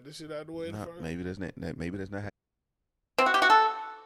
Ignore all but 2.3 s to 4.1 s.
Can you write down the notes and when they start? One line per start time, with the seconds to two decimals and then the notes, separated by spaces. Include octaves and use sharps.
3.18 C4
3.26 F#4
3.34 G4
3.42 F#4
3.50 A4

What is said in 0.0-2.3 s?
this shit out the way the Nah, first. maybe that's not, that, maybe that's not how